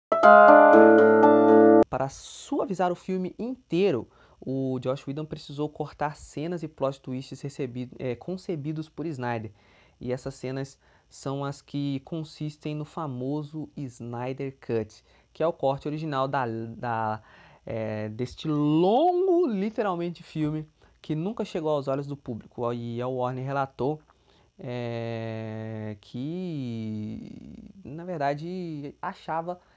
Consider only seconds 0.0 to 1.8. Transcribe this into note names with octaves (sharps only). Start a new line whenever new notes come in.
E5
G#3 F5
D4
A2
A2
D4 A5
A2